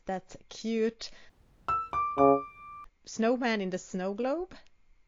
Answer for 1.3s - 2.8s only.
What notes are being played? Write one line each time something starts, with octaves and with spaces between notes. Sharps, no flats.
E6
D6
C#3 D6